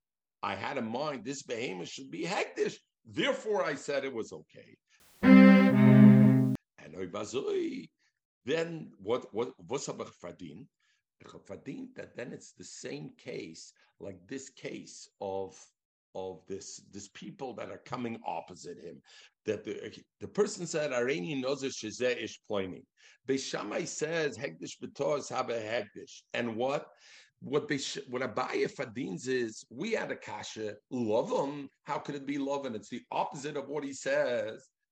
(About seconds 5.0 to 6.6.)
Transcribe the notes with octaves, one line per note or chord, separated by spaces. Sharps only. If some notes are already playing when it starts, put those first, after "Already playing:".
G3 C4
C3 G#3